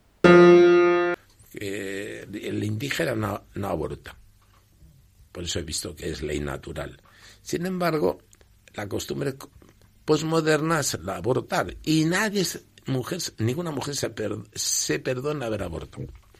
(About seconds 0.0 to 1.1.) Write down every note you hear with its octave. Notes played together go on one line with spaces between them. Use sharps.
F3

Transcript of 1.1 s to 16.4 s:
Que el indígena no aborta. Por eso he visto que es ley natural. Sin embargo, la costumbre posmoderna es la abortar y nadie, mujer, ninguna mujer se, se perdona haber abortado.